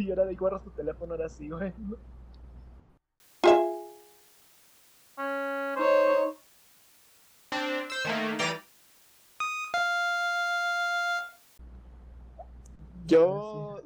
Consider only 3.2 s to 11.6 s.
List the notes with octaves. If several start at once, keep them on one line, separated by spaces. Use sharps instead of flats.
F4 G#4 E5
C#4
D#4 C5 C#5
C4 D4
C5 E6
D#3 A3 A#3
E3 G3 D5 G5 A#5 D#7
D#6
F5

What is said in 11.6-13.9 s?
Yo